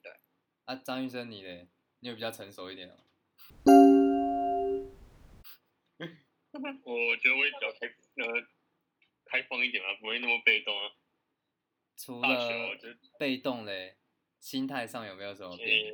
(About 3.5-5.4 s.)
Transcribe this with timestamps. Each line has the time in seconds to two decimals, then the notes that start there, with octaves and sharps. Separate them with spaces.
3.66 C#4 G4 F5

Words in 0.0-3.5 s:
对，啊，张医生你嘞？你有比较成熟一点哦。